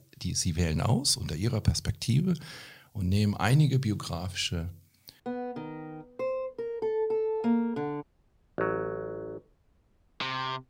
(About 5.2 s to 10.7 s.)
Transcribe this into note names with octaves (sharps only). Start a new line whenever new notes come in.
B3
D#3
C5
A#4
A4
A4
A#3
D3
A1 F#3
C3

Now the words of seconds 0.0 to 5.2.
die, sie wählen aus unter ihrer Perspektive und nehmen einige biografische